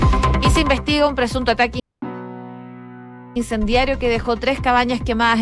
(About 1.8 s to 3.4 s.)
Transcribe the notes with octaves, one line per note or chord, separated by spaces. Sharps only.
B2 F#3 B3